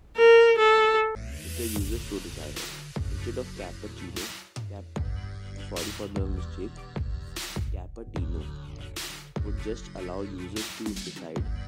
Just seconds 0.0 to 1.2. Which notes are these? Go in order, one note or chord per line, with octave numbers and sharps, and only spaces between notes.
A#4
A4